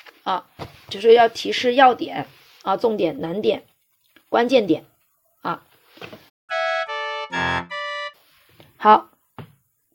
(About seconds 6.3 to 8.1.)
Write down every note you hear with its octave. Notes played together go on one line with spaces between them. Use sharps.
E5 F#5 G#5
A4 D5
F2 C3 A#4 A5 G#6
D5 B5